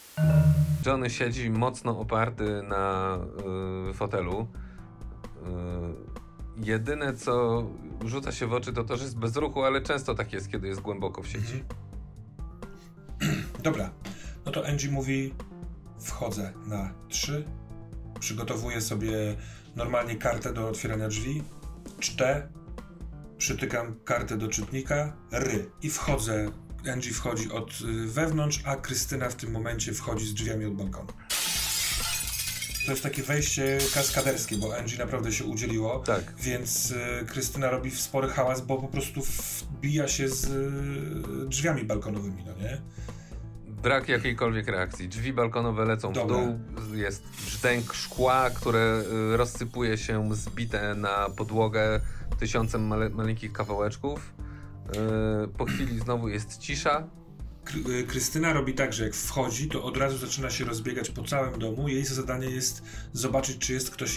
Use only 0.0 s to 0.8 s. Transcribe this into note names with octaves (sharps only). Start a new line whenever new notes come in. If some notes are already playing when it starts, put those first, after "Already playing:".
D#3
E2
D3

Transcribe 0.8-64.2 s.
Johnny siedzi mocno oparty na yy, fotelu. Yy, jedyne co rzuca się w oczy to to, że jest bez ruchu, ale często tak jest, kiedy jest głęboko w sieci. Mhm. Dobra, no to Angie mówi wchodzę na 3, przygotowuję sobie normalnie kartę do otwierania drzwi, czte, przytykam kartę do czytnika, ry i wchodzę. Angie wchodzi od y, wewnątrz, a Krystyna w tym momencie wchodzi z drzwiami od balkonu. To jest takie wejście kaskaderskie, bo Angie naprawdę się udzieliło. Tak. Więc y, Krystyna robi spory hałas, bo po prostu wbija się z y, drzwiami balkonowymi, no nie? Brak jakiejkolwiek reakcji. Drzwi balkonowe lecą Dobra. w dół, jest brzdęk szkła, które y, rozsypuje się zbite na podłogę tysiącem male, maleńkich kawałeczków. Y, Po chwili znowu jest cisza. Y, Krystyna robi tak, że jak wchodzi, to od razu zaczyna się rozbiegać po całym domu. Jej zadanie jest zobaczyć, czy jest ktoś